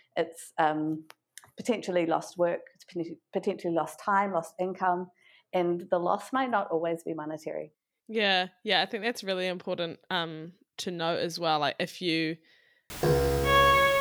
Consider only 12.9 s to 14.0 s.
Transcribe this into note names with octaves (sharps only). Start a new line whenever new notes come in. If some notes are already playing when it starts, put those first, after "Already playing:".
C#2
C#5